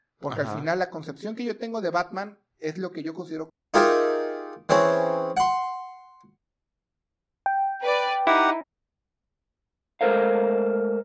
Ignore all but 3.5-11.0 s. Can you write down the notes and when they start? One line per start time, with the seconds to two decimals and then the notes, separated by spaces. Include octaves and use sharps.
3.74 D#4 F4 G4 G#4 A#4 E5
4.69 E3 C4 C#4 G#4
5.37 F#5 C6
7.46 G5
7.80 B4 D5
8.27 D#4 E4 G4 F#5
10.01 G#3 A3 A4 A#4 C5 F5